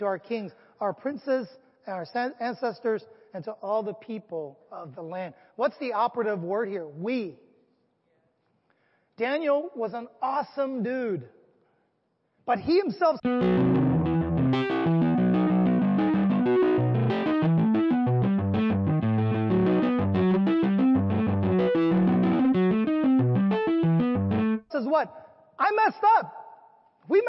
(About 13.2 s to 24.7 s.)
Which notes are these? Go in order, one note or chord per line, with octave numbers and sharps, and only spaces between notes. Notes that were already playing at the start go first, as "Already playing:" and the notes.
B3
F#3
C3
D#3
E2
E3
E2
C3
G4
E4
E3
B3
F#3
D#4
F#3
B3
G3
D#4
G3
B3
F#4
D#4
B2
A3
G4
D#4
E3
A3
E4
B3
B2
G3
G2
A3
G2
D#3
A2
A3
A2
F#3
D#4
B3
G2
F#3
G3
E4
G3
C4
G2
A3
G2
F#3
B4
E4
F#3
B3
E4
C4
F#3
A3
D#4
C4
B2
G3
A4
E4
E3
B3
G2
A3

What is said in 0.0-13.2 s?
our kings, our princes, our ancestors, and to all the people of the land. What's the operative word here? We. Daniel was an awesome dude. But he himself